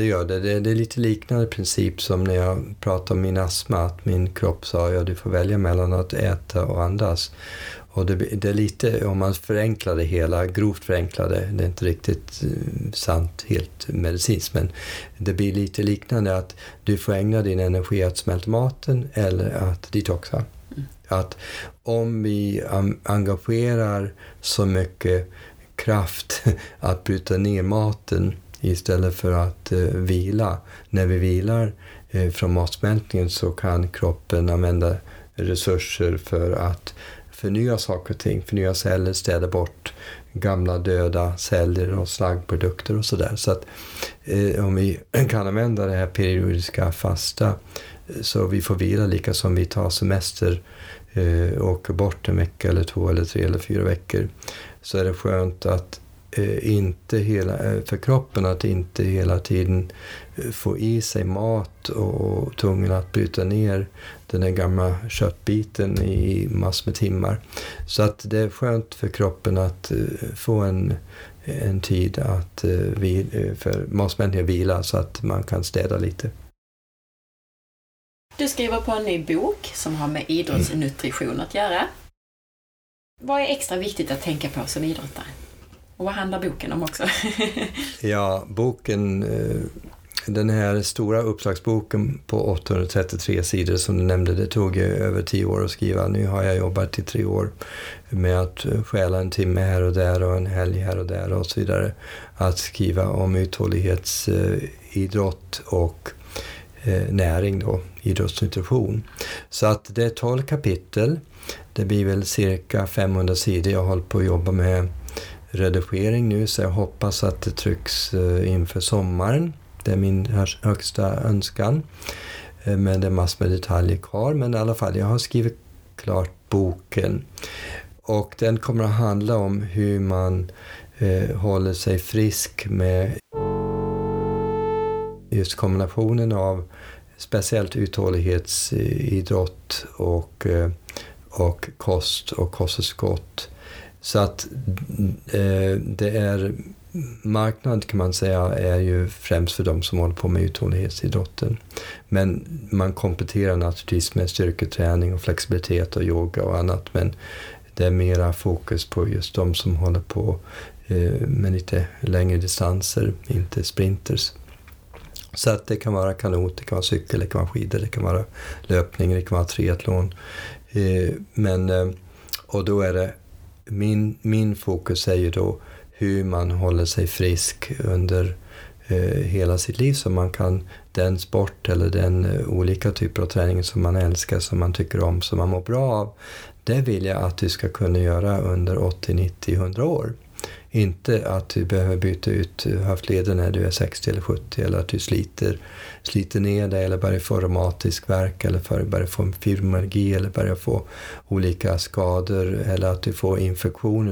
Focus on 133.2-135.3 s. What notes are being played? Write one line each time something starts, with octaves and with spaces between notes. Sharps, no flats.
F#1 A4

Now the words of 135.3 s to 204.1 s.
just kombinationen av speciellt uthållighetsidrott och, eh, och kost och kosttillskott. Så att mm, eh, det är marknad kan man säga är ju främst för de som håller på med uthållighetsidrotten. Men man kompletterar naturligtvis med styrketräning och flexibilitet och yoga och annat. Men det är mera fokus på just de som håller på eh, med lite längre distanser, inte sprinters. Så att det kan vara kanot, det kan vara cykel, det kan vara skidor, det kan vara löpning, det kan vara triathlon. Eh, men, eh, och då är det, min, min fokus är ju då hur man håller sig frisk under eh, hela sitt liv så man kan den sport eller den eh, olika typer av träning som man älskar, som man tycker om, som man mår bra av. Det vill jag att du ska kunna göra under 80, 90, 100 år. Inte att du behöver byta ut eh, höftleden när du är 60 eller 70 eller att du sliter, sliter ner dig eller börjar få reumatisk värk eller börjar få fibromyalgi eller börjar få olika skador eller att du får infektioner